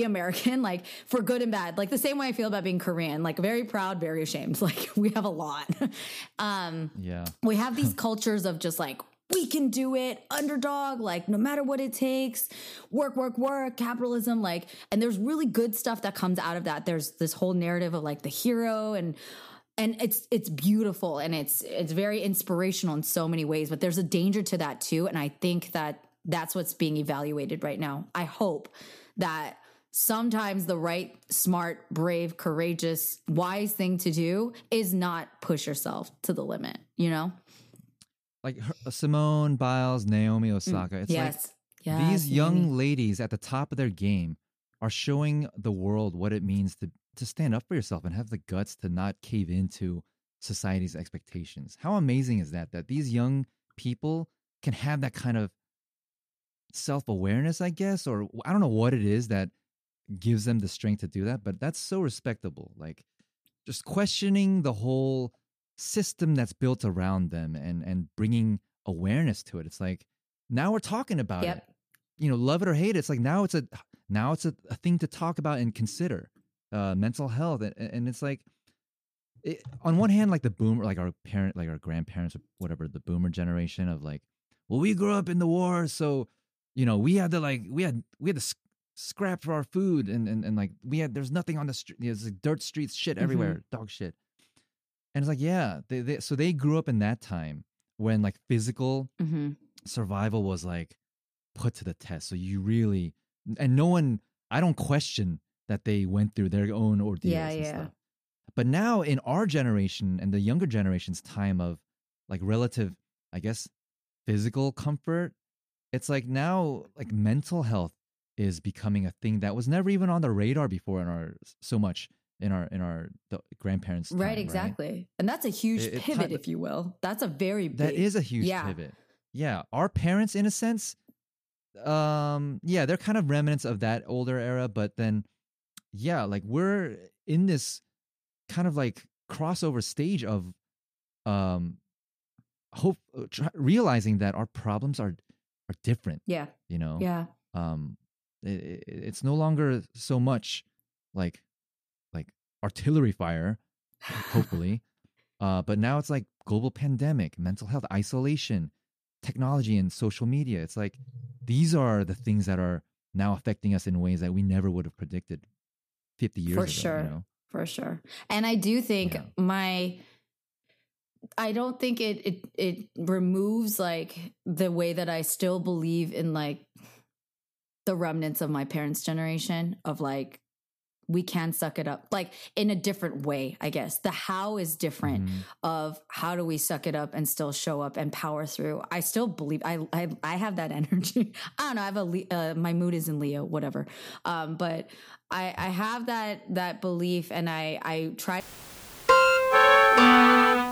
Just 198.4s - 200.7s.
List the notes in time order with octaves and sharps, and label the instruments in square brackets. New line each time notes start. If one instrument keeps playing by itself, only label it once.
[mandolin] C5 [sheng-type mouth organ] F6
[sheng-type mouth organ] A4 G5 [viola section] C#5
[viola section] B3 [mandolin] C#5 D6